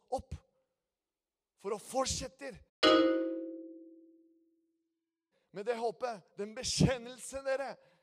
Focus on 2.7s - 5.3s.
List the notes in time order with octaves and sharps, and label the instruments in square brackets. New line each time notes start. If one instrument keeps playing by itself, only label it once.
[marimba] D#4 E4 F#4 A#4 C5 D#5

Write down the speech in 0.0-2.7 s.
opp for å fortsette